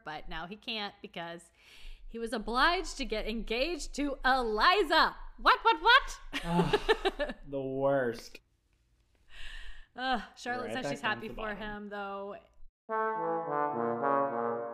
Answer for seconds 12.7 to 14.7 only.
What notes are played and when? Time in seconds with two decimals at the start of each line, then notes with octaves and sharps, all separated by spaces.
12.90 A3
13.18 E3
13.46 D3
13.74 A#2
14.02 C#3
14.30 A#2